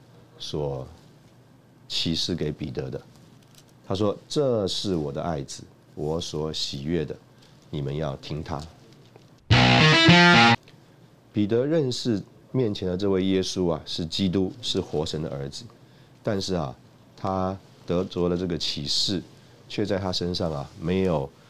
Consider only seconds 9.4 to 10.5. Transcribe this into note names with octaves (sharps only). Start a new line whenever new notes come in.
B1
D#3
E4
F3
A#2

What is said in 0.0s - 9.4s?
所启示给彼得的。他说：“这是我的爱子，我所喜悦的，你们要听他。”